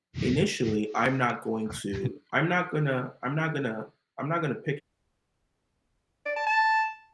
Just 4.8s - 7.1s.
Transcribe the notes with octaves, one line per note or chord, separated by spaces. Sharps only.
D5
A5
A5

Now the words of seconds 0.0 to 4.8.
initially I'm not going to, I'm not gonna, I'm not gonna, I'm not gonna pick